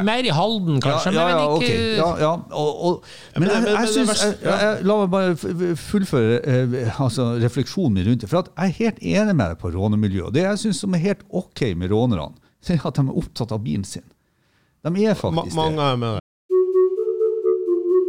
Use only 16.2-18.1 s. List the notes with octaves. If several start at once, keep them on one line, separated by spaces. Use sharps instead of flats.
F#4
F#4
A4
A4
F#4
F4
F#4